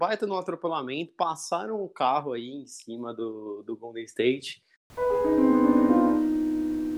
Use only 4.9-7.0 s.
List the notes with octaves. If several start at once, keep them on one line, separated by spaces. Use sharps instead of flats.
B4
G#4
D#4
C4
B3
D4
D#4
F4
D#4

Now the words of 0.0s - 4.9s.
baita no atropelamento. Passaram o carro aí em cima do, do Golden State.